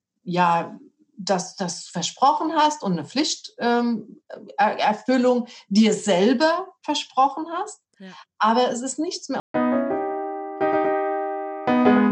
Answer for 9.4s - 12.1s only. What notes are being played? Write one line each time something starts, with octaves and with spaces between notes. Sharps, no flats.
B3 D#4
C#4 E4
D#4 G4
D#4 G4
D#4 G4
D#4 G4
B3 D#4
G#3 B3
B3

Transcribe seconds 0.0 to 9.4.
ja das, das versprochen hast und eine Pflichterfüllung ähm, dir selber versprochen hast aber es ist nichts mehr.